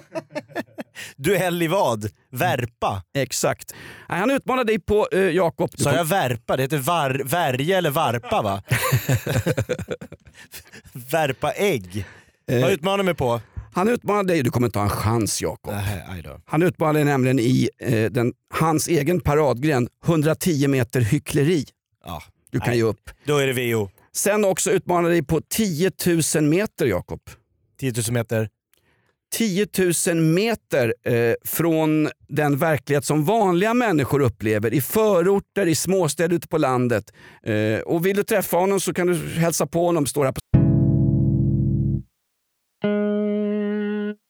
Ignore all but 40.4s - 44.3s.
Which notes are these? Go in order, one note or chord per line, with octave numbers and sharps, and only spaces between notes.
B1 G#2 C#3 E3
G#3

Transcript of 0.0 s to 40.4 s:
Duell i vad? Värpa? Exakt. Han utmanar dig på uh, Jakob. Sa kom- jag värpa? Det heter var, värja eller varpa va? värpa ägg. Vad utmanar mig på? Han utmanar dig, du kommer inte ha en chans Jakob. Han utmanar dig nämligen i eh, den, hans egen paradgren, 110 meter hyckleri. Ja, Du kan Nej. ge upp. då är det VO. Sen också utmanar dig på 10 000 meter Jakob. 10 000 meter. 10 000 meter eh, från den verklighet som vanliga människor upplever i förorter, i småstäder ute på landet. Eh, och vill du träffa honom så kan du hälsa på honom, står här på